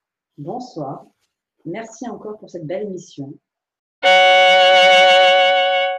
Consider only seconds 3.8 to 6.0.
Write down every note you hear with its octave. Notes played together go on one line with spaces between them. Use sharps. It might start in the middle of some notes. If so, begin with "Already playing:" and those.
C#5 F#5